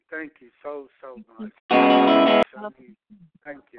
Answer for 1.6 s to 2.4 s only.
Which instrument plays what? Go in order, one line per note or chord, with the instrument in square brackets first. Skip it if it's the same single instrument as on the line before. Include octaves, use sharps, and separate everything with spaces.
[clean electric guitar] C#3 G#3 B3 F#4
F#4
E4
G#3 B3 E4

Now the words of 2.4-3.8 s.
So you- Thank you.